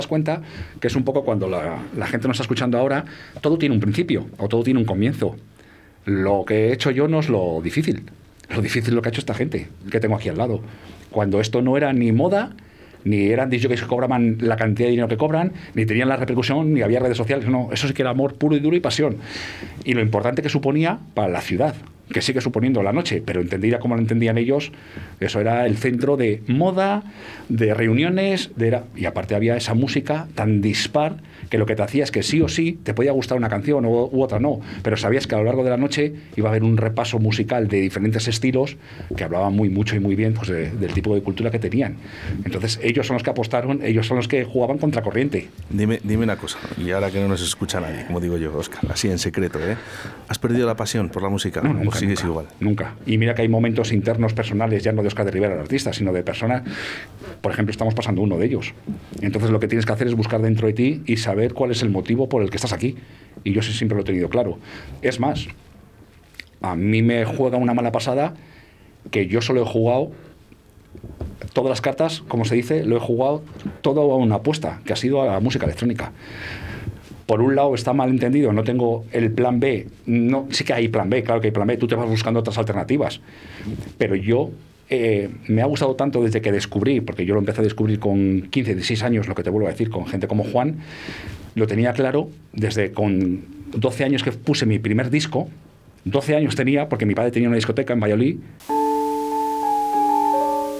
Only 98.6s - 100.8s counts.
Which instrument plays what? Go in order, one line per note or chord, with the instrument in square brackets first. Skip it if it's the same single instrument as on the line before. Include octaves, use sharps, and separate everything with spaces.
[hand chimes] D4 A4 A5
A5
G#5
D4 G#4 G#5
A5
A5
C#5
D5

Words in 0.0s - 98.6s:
das cuenta que es un poco cuando la, la gente nos está escuchando ahora, todo tiene un principio o todo tiene un comienzo. Lo que he hecho yo no es lo difícil. Lo difícil es lo que ha hecho esta gente que tengo aquí al lado. Cuando esto no era ni moda, ni eran DJs que cobraban la cantidad de dinero que cobran, ni tenían la repercusión, ni había redes sociales. No, eso sí que era amor puro y duro y pasión. Y lo importante que suponía para la ciudad, que sigue suponiendo la noche, pero entendida como lo entendían ellos, eso era el centro de moda, de reuniones, de era- y aparte había esa música tan dispar que lo que te hacía es que sí o sí te podía gustar una canción u, u otra no, pero sabías que a lo largo de la noche iba a haber un repaso musical de diferentes estilos que hablaban muy mucho y muy bien pues, de- del tipo de cultura que tenían. Entonces ellos son los que apostaron, ellos son los que jugaban contracorriente. Dime, dime una cosa, y ahora que no nos escucha nadie, como digo yo, Óscar, así en secreto, ¿eh? ¿Has perdido la pasión por la música? No, ¿O nunca, sigues nunca, igual? Nunca. Y mira que hay momentos internos personales, ya no de Oscar de Rivera, el artista, sino de personas. Por ejemplo, estamos pasando uno de ellos. Entonces lo que tienes que hacer es buscar dentro de ti y saber cuál es el motivo por el que estás aquí. Y yo sí siempre lo he tenido claro. Es más, a mí me juega una mala pasada que yo solo he jugado todas las cartas, como se dice, lo he jugado todo a una apuesta, que ha sido a la música electrónica por un lado está mal entendido, no tengo el plan B, no, sí que hay plan B, claro que hay plan B, tú te vas buscando otras alternativas, pero yo eh, me ha gustado tanto desde que descubrí, porque yo lo empecé a descubrir con 15, 16 años, lo que te vuelvo a decir, con gente como Juan, lo tenía claro desde con 12 años que puse mi primer disco, 12 años tenía porque mi padre tenía una discoteca en Valladolid